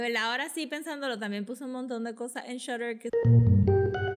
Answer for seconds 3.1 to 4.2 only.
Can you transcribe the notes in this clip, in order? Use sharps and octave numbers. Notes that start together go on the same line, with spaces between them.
A#4
A#2
G2
G4
F#5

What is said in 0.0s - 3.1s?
verdad, ahora sí pensándolo, también puse un montón de cosas en Shutter que